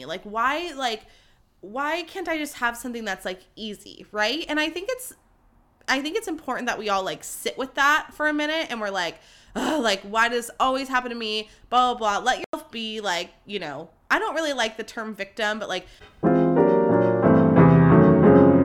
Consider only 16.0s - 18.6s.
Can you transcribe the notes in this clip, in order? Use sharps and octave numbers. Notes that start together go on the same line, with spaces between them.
E3 G#3 C4 F4
F#3 A#3 D4 G4 A#4
A#2 F#3 A#3 D4
G2 E3 A3 C4
E2 C3 E3
F#2 D#3 F#3 A3
F#2 C#3 F3 G#3 C4